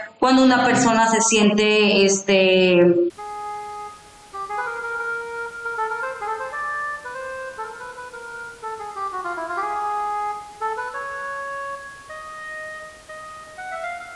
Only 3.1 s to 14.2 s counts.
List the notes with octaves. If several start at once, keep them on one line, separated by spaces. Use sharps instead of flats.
G#4
G4
G#4
B4
A#4
A#4
A#4
A#4
A4
A#4
C5
G#4
A4
C5
D5
B4
C5
A4
A#4
B4
B4
A#4
A4
G#4
G4
F#4
F4
E4
F4
G4
G#4
A4
B4
C#5
D#5
D#5
F#5
E5
F5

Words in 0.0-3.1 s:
cuando una persona se siente este